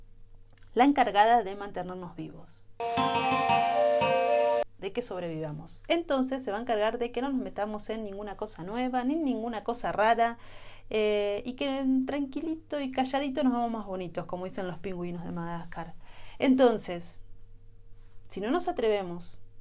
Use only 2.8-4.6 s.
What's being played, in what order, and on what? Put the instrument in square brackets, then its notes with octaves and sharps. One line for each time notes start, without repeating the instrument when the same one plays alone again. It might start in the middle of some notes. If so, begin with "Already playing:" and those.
Already playing: [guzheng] A#3
[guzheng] C4 [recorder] A#5
[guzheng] A#3
[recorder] G5
[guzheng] C4
[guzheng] A#3 [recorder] G5
[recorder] D5
[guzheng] A#3 [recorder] C5
[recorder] D5